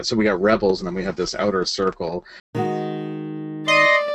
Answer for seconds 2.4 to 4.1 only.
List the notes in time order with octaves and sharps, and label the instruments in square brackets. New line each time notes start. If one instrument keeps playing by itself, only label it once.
[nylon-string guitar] D#3 G#3 F#4
[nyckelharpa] D5 [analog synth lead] D#5 [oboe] C6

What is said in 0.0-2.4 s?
So we got rebels, and then we have this outer circle